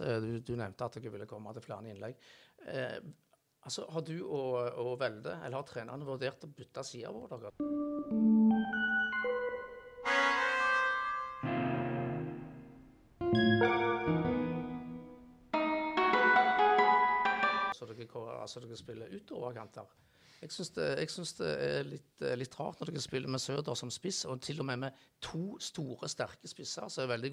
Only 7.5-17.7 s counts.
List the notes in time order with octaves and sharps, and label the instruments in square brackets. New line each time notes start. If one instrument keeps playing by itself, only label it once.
[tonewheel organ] D4
A3
G5
F#6
C6
B4
[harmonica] B3 C#4 A#4 [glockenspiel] G#6 B6 C7
[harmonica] C5
[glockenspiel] D6
[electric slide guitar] C3 D#3 A#3 C4 F4
[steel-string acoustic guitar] F4
[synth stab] A2 G#6
A#4 F#5 D6
[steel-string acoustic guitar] E3 D#4 G#5
B3
[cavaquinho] D#4
F#4
B4
F#5
G#4
B5
G5
D5